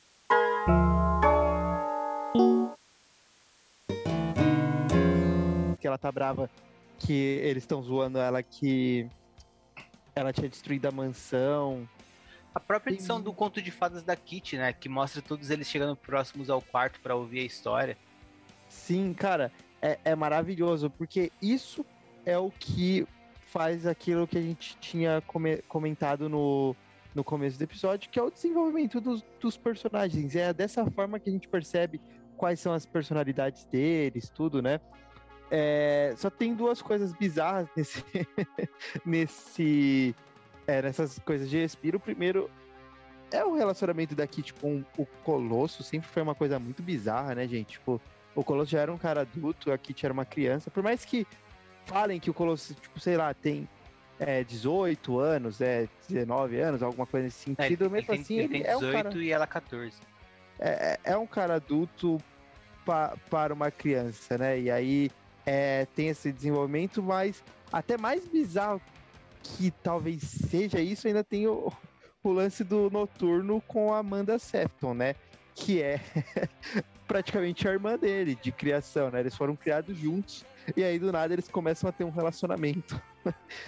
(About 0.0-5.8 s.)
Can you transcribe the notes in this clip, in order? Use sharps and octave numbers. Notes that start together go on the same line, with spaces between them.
G#3 A#4 B5 C6 G#6
D2 F3 E5
D4 G#4 C#5
A#3 F#4
A#4
D2 E3
B2 D3 D#4
E2 F3 C#4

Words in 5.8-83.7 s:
que ela tá brava, que eles estão zoando ela que ela tinha destruído a mansão. A própria edição do Conto de Fadas da Kit, né? Que mostra todos eles chegando próximos ao quarto para ouvir a história. Sim, cara, é, é maravilhoso, porque isso é o que faz aquilo que a gente tinha come comentado no, no começo do episódio, que é o desenvolvimento dos, dos personagens. É dessa forma que a gente percebe quais são as personalidades deles, tudo, né? É, só tem duas coisas bizarras nesse, nesse é, nessas coisas de respiro. O primeiro é o relacionamento da Kit com o Colosso, sempre foi uma coisa muito bizarra, né, gente? Tipo, o Colosso já era um cara adulto, a Kit era uma criança. Por mais que falem que o Colosso, tipo, sei lá, tem é, 18 anos, é, 19 anos, alguma coisa nesse é, sentido, é, mesmo assim, ele, ele é um cara... e ela 14. É, é, é um cara adulto pa, para uma criança, né? E aí é, tem esse desenvolvimento, mas até mais bizarro que talvez seja isso, ainda tem o, o lance do Noturno com a Amanda Sefton, né? Que é praticamente a irmã dele, de criação, né? Eles foram criados juntos, e aí do nada eles começam a ter um relacionamento.